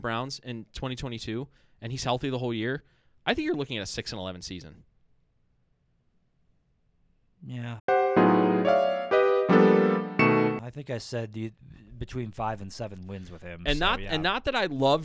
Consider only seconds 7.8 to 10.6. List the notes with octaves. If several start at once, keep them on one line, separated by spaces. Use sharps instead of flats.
G4 C5 F#5
A2 F#3 B3 D#4 F4 G#4
C#5 D5 E5 F5
G4 B4 D#5
F3 G3 A#3 B3 D4 A4
B2 D#3 A3 C#6 C#7 E7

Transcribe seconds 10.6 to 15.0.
I think I said the, between five and seven wins with him. And so, not yeah. and not that I love